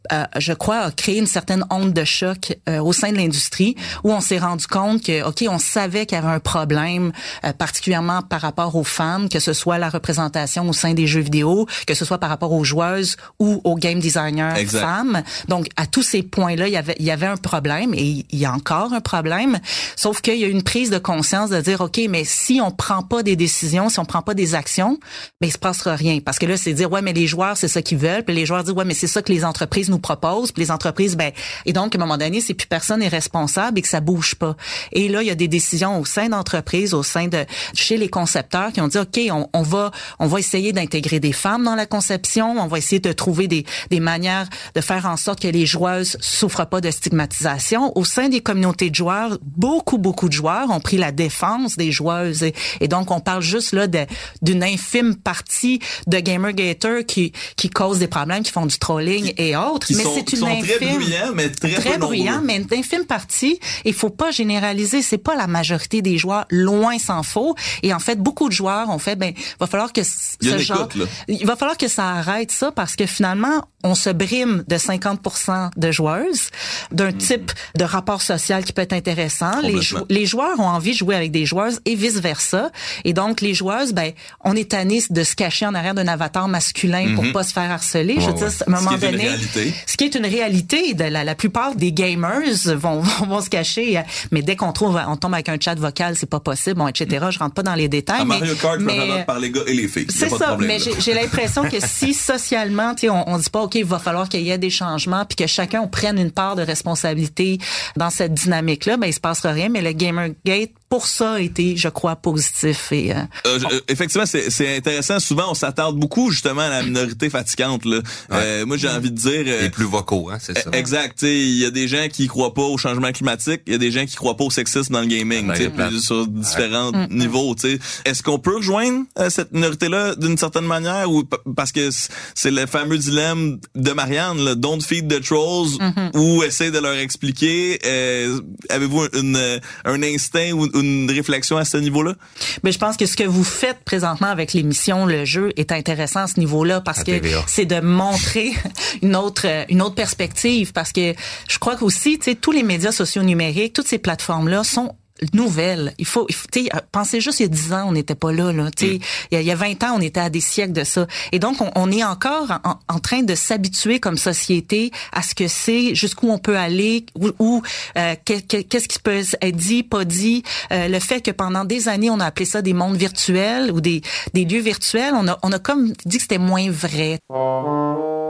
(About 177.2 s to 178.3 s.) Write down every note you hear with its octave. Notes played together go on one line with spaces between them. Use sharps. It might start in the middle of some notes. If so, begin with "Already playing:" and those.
C3
D3
D#3